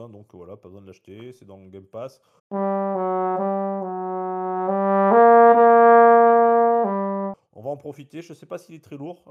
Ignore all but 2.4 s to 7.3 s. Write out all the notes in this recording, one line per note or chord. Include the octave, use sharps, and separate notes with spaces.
G3
F#3
G3
F#3
G3
A#3
A#3
G3